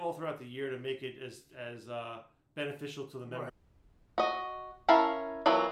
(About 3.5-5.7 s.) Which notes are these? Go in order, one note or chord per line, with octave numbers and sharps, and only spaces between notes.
F#4 D#5
C#4 E4 A#4 F5 A5
E3 F#3 B3 F4 A#4